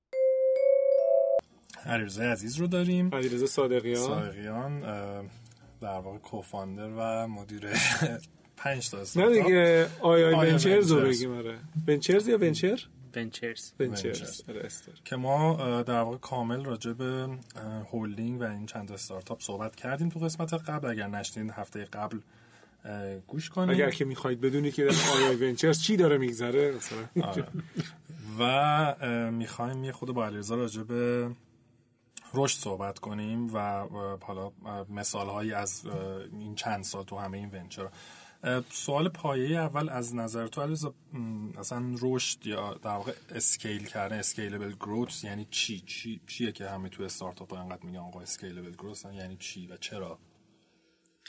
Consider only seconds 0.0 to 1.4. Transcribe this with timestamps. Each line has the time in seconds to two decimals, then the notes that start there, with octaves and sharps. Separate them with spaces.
0.13 C5
0.56 C#5
0.92 C#5
0.98 E5